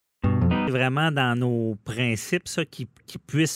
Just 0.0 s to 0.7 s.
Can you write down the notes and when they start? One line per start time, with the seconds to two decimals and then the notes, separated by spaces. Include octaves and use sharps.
0.24 G2 B2
0.41 F2
0.51 G3 B3 D#4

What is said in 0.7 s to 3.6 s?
vraiment dans nos principes, ça, qu'il puisse